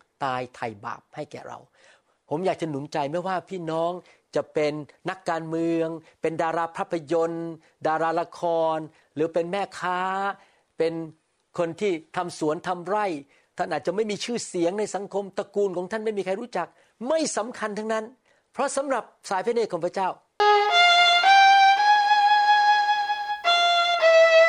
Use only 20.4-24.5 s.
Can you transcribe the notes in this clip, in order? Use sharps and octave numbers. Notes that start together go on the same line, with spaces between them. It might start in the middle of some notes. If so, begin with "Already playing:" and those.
Already playing: G#4
F5
G5
G#5
F5
E5